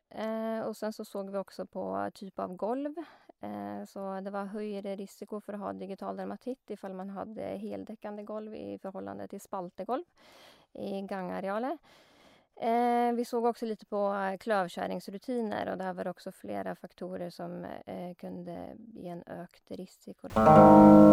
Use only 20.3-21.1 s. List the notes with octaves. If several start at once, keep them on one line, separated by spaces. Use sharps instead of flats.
A2
D#3
G#2